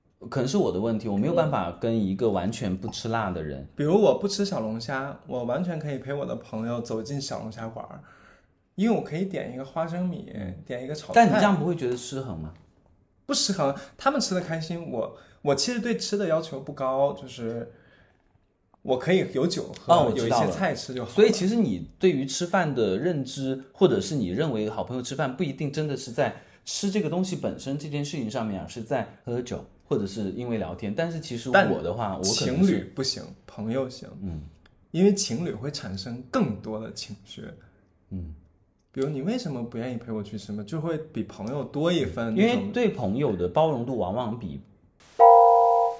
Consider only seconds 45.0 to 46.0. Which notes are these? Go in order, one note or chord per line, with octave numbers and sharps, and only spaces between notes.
A#4 C5 F5 G5 A#5 B5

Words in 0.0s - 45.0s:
可能是我的问题，我没有办法跟一个完全不吃辣的人，比如我不吃小龙虾，我完全可以陪我的朋友走进小龙虾馆儿，因为我可以点一个花生米，点一个炒菜。但你这样不会觉得失衡吗？不失衡，他们吃的开心，我我其实对吃的要求不高，就是我可以有酒喝，有一些菜吃就好。所以其实你对于吃饭的认知，或者是你认为好朋友吃饭不一定真的是在吃这个东西本身这件事情上面啊，是在喝酒，或者是因为聊天。但是其实但我的话，我情侣不行，朋友行，嗯，因为情侣会产生更多的情绪，嗯，比如你为什么不愿意陪我去吃吗？就会比朋友多一分因为。对朋友的包容度往往比